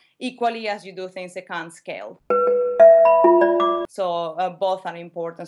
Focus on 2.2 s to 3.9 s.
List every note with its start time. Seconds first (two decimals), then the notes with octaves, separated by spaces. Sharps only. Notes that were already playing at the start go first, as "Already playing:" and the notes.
2.30 B4
2.47 B4
2.80 E5
3.05 B5
3.24 F4
3.41 D5
3.60 D6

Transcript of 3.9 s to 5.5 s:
So uh, both are important.